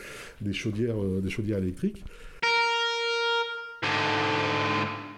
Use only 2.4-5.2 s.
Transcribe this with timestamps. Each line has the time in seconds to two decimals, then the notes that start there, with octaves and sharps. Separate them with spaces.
2.43 A#4
3.83 G#2 D3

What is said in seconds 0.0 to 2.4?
des, chaudières, euh, des chaudières électriques.